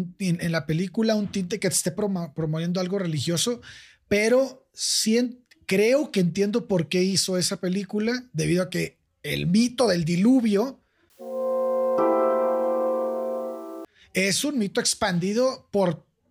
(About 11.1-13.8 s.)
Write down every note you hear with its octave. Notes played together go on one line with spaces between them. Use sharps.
A#3 F#4 C5
A3 E4 G4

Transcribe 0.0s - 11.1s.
en, la película un tinte que te esté promoviendo algo religioso, pero creo que entiendo por qué hizo esa película, debido a que el mito del diluvio